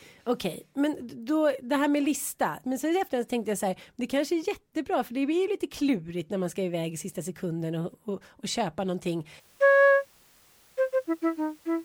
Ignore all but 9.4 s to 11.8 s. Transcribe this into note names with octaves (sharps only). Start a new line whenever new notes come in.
C#5
C5
C5
E4
E4
D#4
E4